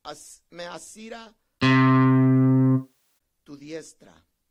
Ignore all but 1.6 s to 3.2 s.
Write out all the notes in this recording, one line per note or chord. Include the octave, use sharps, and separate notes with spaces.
C3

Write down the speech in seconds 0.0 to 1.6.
me asirá